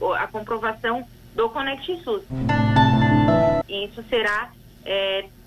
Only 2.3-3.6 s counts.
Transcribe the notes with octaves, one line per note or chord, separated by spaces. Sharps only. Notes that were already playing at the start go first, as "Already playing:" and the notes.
Already playing: C3
A2
C3 D4
A2
C3 A5
A2
D4
D3
E3 E5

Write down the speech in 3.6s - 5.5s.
E isso será é,